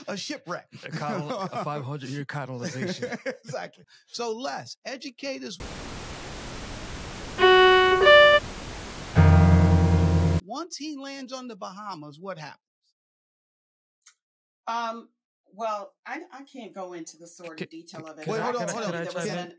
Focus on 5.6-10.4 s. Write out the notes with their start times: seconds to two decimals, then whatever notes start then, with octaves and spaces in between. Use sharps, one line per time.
7.39 F#4
8.03 D5
9.15 E1 F2 D#3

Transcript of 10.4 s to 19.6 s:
Once he lands on the Bahamas, what happens? Um, well, I, I can't go into the sort of detail of it. Wait, hold on, can hold can on. I chime in?